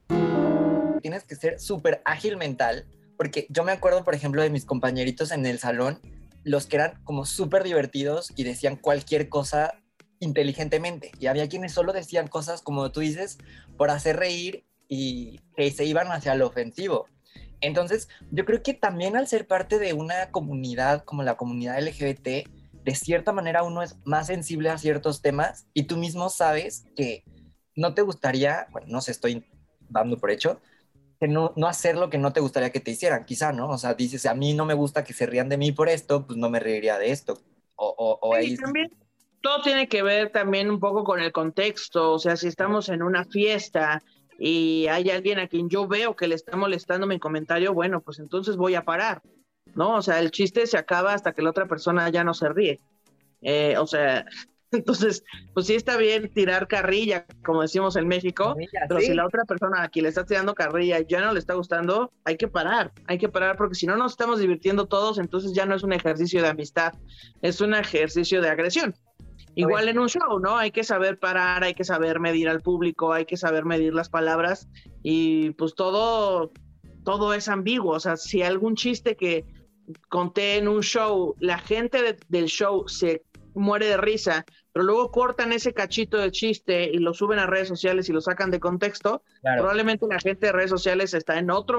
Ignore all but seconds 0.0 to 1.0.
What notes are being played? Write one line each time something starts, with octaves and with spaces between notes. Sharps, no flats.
E3 G#3 B3 F4
D4
D#4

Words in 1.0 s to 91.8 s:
tienes que ser súper ágil mental, porque yo me acuerdo, por ejemplo, de mis compañeritos en el salón, los que eran como súper divertidos y decían cualquier cosa inteligentemente. Y había quienes solo decían cosas, como tú dices, por hacer reír y que se iban hacia lo ofensivo. Entonces, yo creo que también al ser parte de una comunidad como la comunidad LGBT, de cierta manera uno es más sensible a ciertos temas y tú mismo sabes que no te gustaría, bueno, no sé, estoy dando por hecho, que no, no hacer lo que no te gustaría que te hicieran, quizá, ¿no? O sea, dices, a mí no me gusta que se rían de mí por esto, pues no me reiría de esto. O, o, o sí, también todo tiene que ver también un poco con el contexto, o sea, si estamos en una fiesta y hay alguien a quien yo veo que le está molestando mi comentario, bueno, pues entonces voy a parar, ¿no? O sea, el chiste se acaba hasta que la otra persona ya no se ríe. Eh, o sea, Entonces, pues sí está bien tirar carrilla, como decimos en México, pero si la otra persona a quien le está tirando carrilla ya no le está gustando, hay que parar, hay que parar porque si no nos estamos divirtiendo todos, entonces ya no es un ejercicio de amistad, es un ejercicio de agresión. Igual en un show, ¿no? Hay que saber parar, hay que saber medir al público, hay que saber medir las palabras y pues todo, todo es ambiguo. O sea, si algún chiste que conté en un show, la gente del show se muere de risa, pero luego cortan ese cachito de chiste y lo suben a redes sociales y lo sacan de contexto, probablemente la gente de redes sociales está en otro